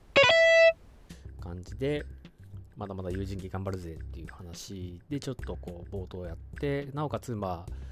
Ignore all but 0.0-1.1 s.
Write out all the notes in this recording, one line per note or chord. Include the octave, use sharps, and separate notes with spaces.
C#5
B4
E5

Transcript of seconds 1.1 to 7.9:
感じでまだまだ有人機頑張るぜっていう話でちょっとこう冒頭やってなおかつま